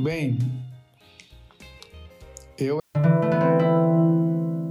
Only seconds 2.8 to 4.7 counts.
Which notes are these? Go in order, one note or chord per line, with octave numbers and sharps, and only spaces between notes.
D3
E3
A3
B3
C4
E4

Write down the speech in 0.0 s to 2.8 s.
bem eu